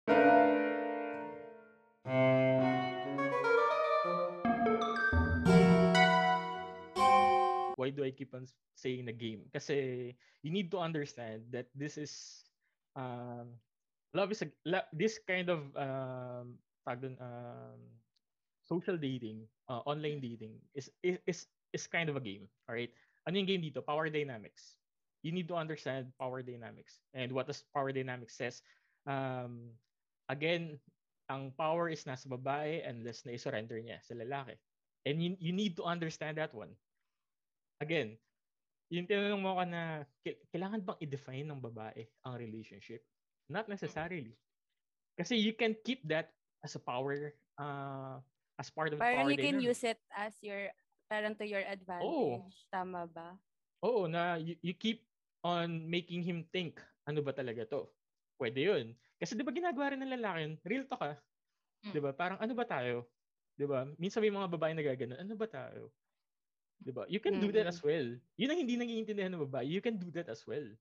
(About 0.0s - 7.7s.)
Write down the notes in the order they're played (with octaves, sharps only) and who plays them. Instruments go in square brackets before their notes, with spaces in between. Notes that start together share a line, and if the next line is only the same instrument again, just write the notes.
[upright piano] A3 D4 A#4 B4 F5
[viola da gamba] C3
F#4
[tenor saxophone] C#3
C#5
B4
A#4
D5
D#5
D5
F3
[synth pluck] A#3
A4
D6
G6
E2
[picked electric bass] F3 [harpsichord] E4 F#4 A#4
[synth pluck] F#5 B5
[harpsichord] F#4 C5 G5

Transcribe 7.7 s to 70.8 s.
Why do I keep on saying na game? Kasi you need to understand that this is um, love is a, la- this kind of um, tawag dun, um, social dating, uh, online dating is, is is is kind of a game. All right. Ano yung game dito? Power dynamics. You need to understand power dynamics. And what does power dynamics says? Um, again, ang power is nasa babae unless na surrender niya sa lalaki. And you, you need to understand that one. Again, yung tinanong mo ka na, kailangan bang i-define ng babae ang relationship? Not necessarily. Kasi you can keep that as a power, uh, as part of the Parang power you can dynamic. use it as your, parang to your advantage. Tama ba? Oo, na you, you keep on making him think, ano ba talaga to? Pwede yun. Kasi di ba ginagawa rin ng lalaki yun? Real talk ah. Mm. Di ba? Parang ano ba tayo? Di ba? Minsan may mga babae nagaganon, ano ba tayo? Di ba? You can do that Mm. as well. Yun ang hindi naging ng babae. You can do that as well.